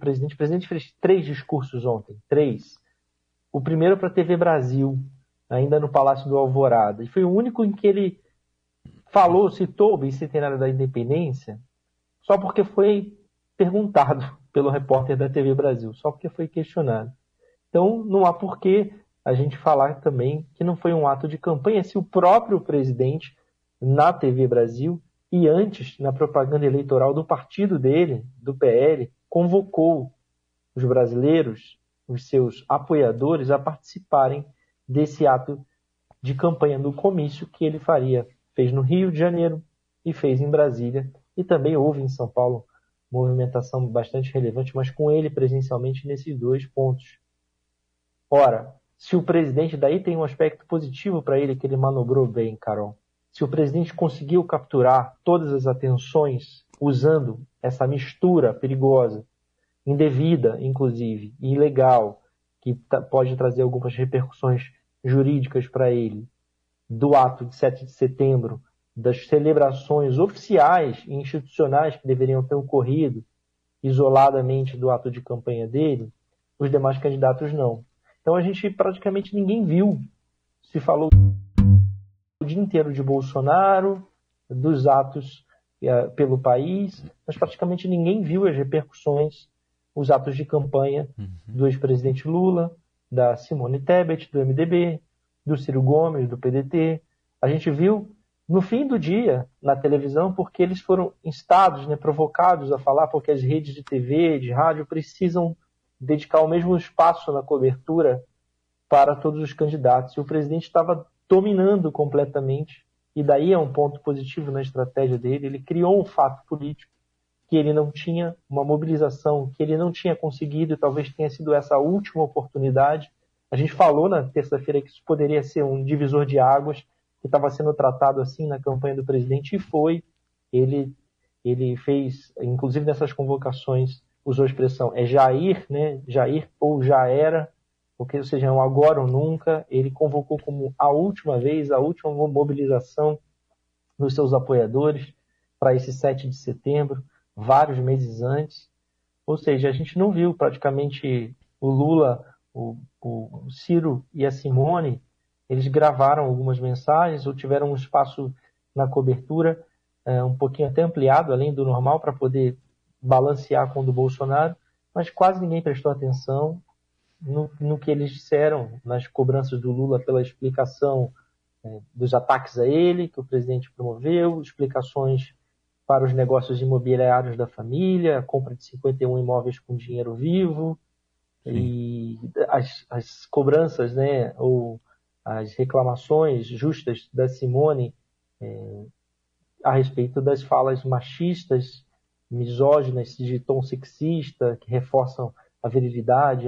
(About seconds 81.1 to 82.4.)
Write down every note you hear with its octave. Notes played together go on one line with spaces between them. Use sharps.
G2
G2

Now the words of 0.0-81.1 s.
presidente, o presidente fez três discursos ontem, três. O primeiro para a TV Brasil, ainda no Palácio do Alvorada. E foi o único em que ele falou, citou o bicentenário da independência, só porque foi perguntado pelo repórter da TV Brasil, só porque foi questionado. Então, não há por que a gente falar também que não foi um ato de campanha se o próprio presidente, na TV Brasil, e antes, na propaganda eleitoral do partido dele, do PL, convocou os brasileiros, os seus apoiadores, a participarem desse ato de campanha do comício que ele faria. Fez no Rio de Janeiro e fez em Brasília, e também houve em São Paulo movimentação bastante relevante, mas com ele presencialmente nesses dois pontos. Ora, se o presidente daí tem um aspecto positivo para ele que ele manobrou bem, Carol. Se o presidente conseguiu capturar todas as atenções usando essa mistura perigosa, indevida, inclusive, e ilegal, que pode trazer algumas repercussões jurídicas para ele, do ato de 7 de setembro, das celebrações oficiais e institucionais que deveriam ter ocorrido isoladamente do ato de campanha dele, os demais candidatos não. Então a gente praticamente ninguém viu. Se falou